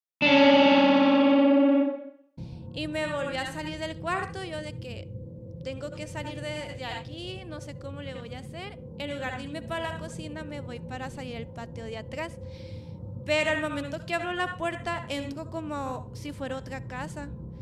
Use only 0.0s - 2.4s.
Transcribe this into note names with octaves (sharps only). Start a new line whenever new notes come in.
C#4 D4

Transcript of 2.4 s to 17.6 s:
y me volví a salir del cuarto. Yo de que tengo que salir de, aquí, no sé cómo le voy a hacer. En lugar de irme para la cocina, me voy para salir al patio de atrás. Pero al momento que abro la puerta, entro como si fuera otra casa,